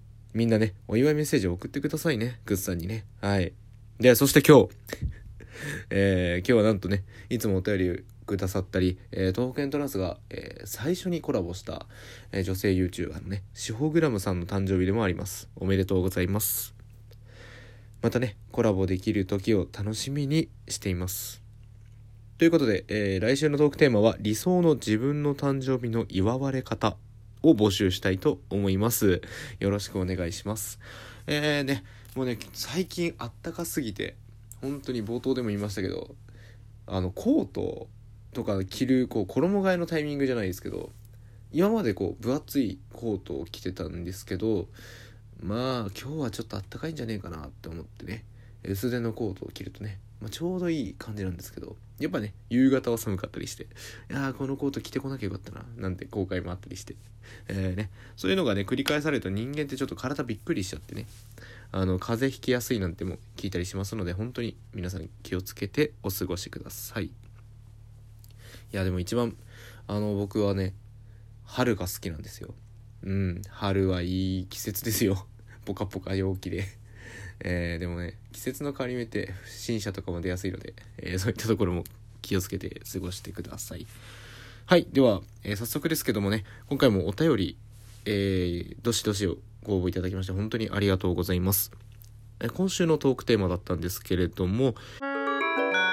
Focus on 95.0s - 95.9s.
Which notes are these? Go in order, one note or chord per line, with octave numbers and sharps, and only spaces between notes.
C#4
A4
G#4 G#6
E4 G4 D7
C#4 B4 D5
F#3 F#6 D7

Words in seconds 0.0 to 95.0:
みんなね、お祝いメッセージを送ってくださいね。グッさんにね。はい。で、そして今日、えー、今日はなんとね、いつもお便りくださったり、えー、東北エントランスが、えー、最初にコラボした、えー、女性 YouTuber のね、シホグラムさんの誕生日でもあります。おめでとうございます。またね、コラボできる時を楽しみにしています。ということで、えー、来週のトークテーマは理想の自分の誕生日の祝われ方を募集したいと思います。よろしくお願いします。えーね、もうね、最近あったかすぎて、本当に冒頭でも言いましたけど、あの、コートとか着る、こう、衣替えのタイミングじゃないですけど、今までこう、分厚いコートを着てたんですけど、まあ、今日はちょっとあったかいんじゃねえかなって思ってね、薄手のコートを着るとね、まあ、ちょうどいい感じなんですけど、やっぱね、夕方は寒かったりして、いや、このコート着てこなきゃよかったな、なんて後悔もあったりして、えー、ね、そういうのがね、繰り返されると人間ってちょっと体びっくりしちゃってね、あの、風邪ひきやすいなんても聞いたりしますので、本当に皆さん気をつけてお過ごしください。いや、でも一番、あの、僕はね、春が好きなんですよ。うん、春はいい季節ですよ。ポカポカ陽気で。えー、でもね、季節の変わり目って不審者とかも出やすいので、えー、そういったところも気をつけて過ごしてください。はい。では、えー、早速ですけどもね、今回もお便り、えー、どしどしご応募いただきまして本当にありがとうございます。え今週のトークテーマだったんですけれども、